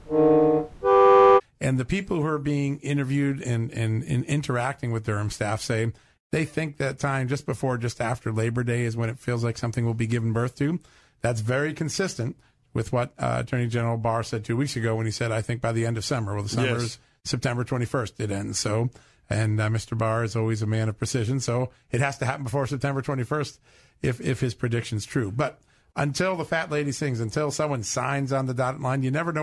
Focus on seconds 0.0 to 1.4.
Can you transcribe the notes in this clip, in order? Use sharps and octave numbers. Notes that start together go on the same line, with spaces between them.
D3 D#3
G4 B4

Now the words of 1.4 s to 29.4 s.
And the people who are being interviewed and, and, and interacting with Durham staff say they think that time just before, just after Labor Day is when it feels like something will be given birth to. That's very consistent with what uh, Attorney General Barr said two weeks ago when he said, I think by the end of summer. Well, the summer Yes. is September 21st it ends. So, and uh, Mr. Barr is always a man of precision. So it has to happen before September 21st if, if his prediction's true. But until the fat lady sings, until someone signs on the dotted line, you never know